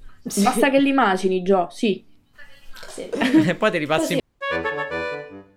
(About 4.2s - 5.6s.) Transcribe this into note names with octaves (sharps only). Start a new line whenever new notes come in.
C#5
E2 B4 D5
A4 C#5
D3
A4 C#5
E2 B4 D5
D3
G2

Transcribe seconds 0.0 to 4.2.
Basta che li macini, Gio, sì. Sì. E poi ti ripassi Così.